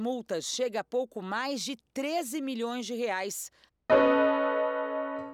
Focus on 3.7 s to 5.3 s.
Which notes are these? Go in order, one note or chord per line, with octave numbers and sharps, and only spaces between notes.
C#4 A4 B4 D#5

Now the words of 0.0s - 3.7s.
multas chega a pouco mais de 13 milhões de reais.